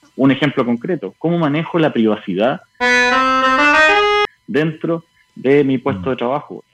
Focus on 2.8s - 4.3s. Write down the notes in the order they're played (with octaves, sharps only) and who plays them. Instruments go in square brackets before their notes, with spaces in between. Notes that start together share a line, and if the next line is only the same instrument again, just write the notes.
[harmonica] B3
C4
C4
D4
D#4
G#4